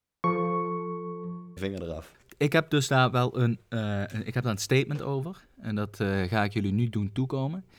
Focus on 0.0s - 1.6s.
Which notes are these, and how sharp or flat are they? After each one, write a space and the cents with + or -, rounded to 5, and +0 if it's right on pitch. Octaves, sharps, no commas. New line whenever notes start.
F3 +0 A4 +0 C#6 +0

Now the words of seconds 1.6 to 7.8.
vinger eraf. Ik heb dus daar wel een, eh, ik heb daar een statement over. En dat eh, ga ik jullie nu doen toekomen.